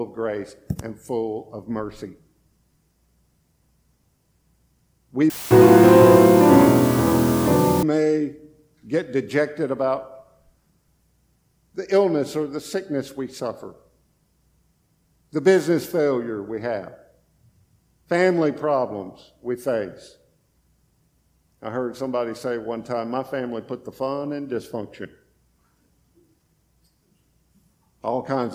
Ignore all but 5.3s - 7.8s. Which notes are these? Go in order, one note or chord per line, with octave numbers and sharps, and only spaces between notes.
A2 F#3 B3 F#4
F4
F#4
C4
A2 F#3 B3
D4
E2 B2 G#3 B3 C#4
E2 B2 G#3 B3
F2 D3 F#3 B3 D4